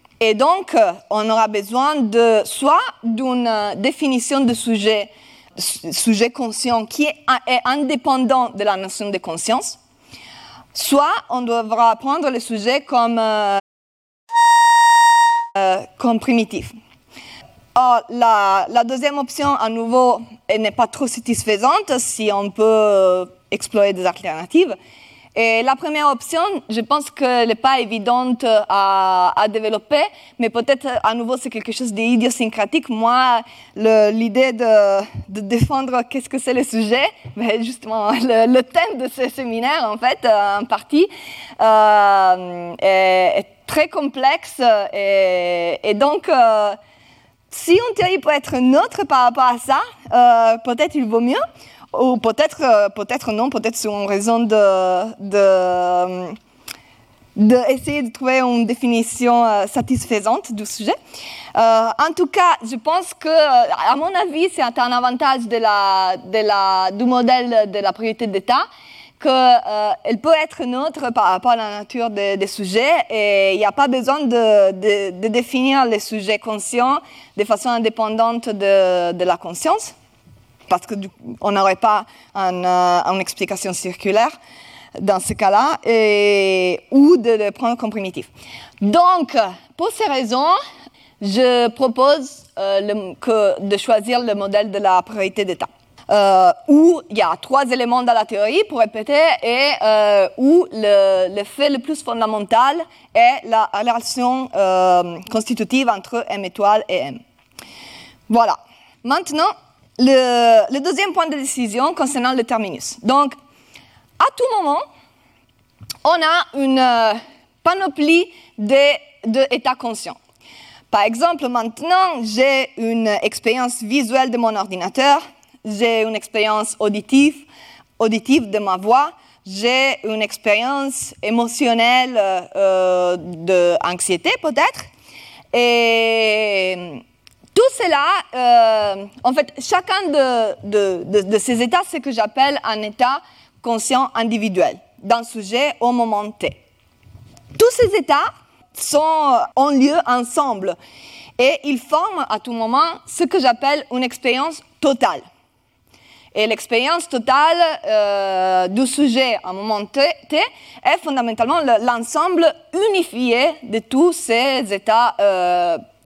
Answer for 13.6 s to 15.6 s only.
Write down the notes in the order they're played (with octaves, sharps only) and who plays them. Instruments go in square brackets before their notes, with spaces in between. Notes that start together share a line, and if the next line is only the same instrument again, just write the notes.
[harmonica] A#5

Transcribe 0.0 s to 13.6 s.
Et donc, euh, on aura besoin de soit d'une définition de sujet, sujet conscient qui est, indépendant de la notion de conscience, soit on devra prendre le sujet comme,